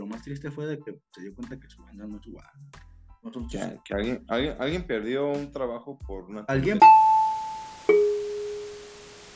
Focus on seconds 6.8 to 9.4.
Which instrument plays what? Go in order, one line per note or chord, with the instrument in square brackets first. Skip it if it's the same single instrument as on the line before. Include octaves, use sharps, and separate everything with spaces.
[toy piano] A5
G#4